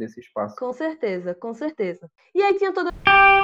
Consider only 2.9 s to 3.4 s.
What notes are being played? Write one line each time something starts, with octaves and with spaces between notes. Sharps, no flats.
G4